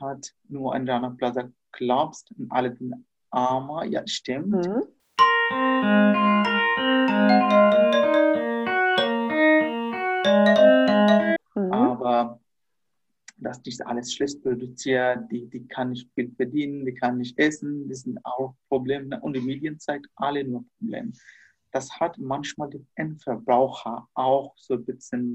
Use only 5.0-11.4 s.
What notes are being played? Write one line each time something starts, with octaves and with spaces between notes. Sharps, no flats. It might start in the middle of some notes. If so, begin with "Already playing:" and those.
A#4 C6
C4
G#3
F4
A#4 B5
C4
G#3 A#5
F#5
F4
D#5
A#3 D#5
D5
D#4
D5
A#3
F#4
A#3 C#5
D#4
A#3
F#4
G#3 D5
E5
C4 D#5
G#3 F5
E5
E4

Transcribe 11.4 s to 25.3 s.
Mhm. aber dass nicht alles schlecht produziert, die, die kann nicht viel verdienen, die kann nicht essen, das sind auch Probleme. Und die Medien zeigt alle nur Probleme. Das hat manchmal den Endverbraucher auch so ein bisschen